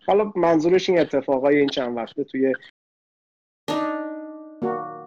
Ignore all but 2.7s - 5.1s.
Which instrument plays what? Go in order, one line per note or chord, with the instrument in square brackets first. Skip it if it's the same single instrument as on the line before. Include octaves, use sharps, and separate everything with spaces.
[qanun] D4 D#4
[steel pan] A#3 F#4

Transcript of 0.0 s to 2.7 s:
حالا منظورش این اتفاقای این چند وقته توی